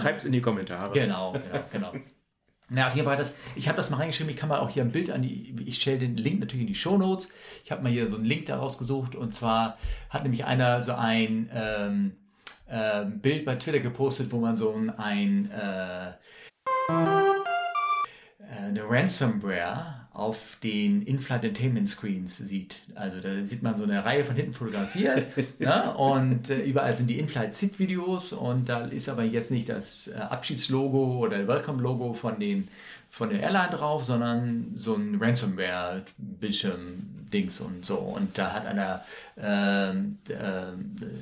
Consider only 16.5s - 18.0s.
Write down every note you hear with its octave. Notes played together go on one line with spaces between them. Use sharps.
C5
E3
G4
F5
D6